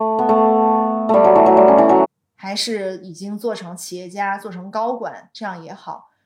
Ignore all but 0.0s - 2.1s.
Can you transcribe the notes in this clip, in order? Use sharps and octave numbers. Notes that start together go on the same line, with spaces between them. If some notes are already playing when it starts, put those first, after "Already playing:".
Already playing: A3
B3
A3
G3 A3
F#3
E3
F#3
G3
C#4
E3
F#3